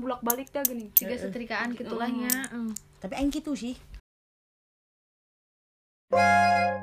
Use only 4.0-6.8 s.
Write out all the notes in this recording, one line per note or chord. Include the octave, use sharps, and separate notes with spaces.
G2 C5 C#5 F5 G#5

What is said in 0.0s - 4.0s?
bulak balik dah gini. Juga setrikaan gitulahnya mm. tapi aing gitu sih.